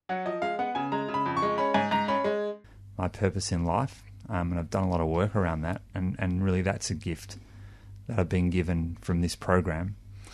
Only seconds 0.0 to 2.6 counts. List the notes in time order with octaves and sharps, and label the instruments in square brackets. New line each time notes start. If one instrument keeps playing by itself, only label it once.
[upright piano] F#3 F#5
F3 D#5
G#3 F5
B3 F#5
C#3 G#5
G#3 A#5
C#3
B5
F2
C#6
G#3
C#4 B5
G#2 G#5
G#2 A#5
C#4 B5
G#3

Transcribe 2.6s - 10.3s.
my purpose in life. Um, and I've done a lot of work around that. And, and really, that's a gift that I've been given from this program.